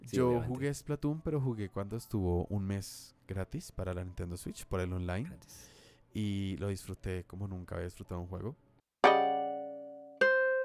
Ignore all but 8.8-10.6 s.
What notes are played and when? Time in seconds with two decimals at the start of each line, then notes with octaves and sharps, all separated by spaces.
9.04 C#3 G3 D5 D#5 F#5
10.21 C5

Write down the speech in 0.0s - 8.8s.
yo jugué Splatoon, pero jugué cuando estuvo un mes gratis para la Nintendo Switch, por el online. Y lo disfruté como nunca había disfrutado un juego.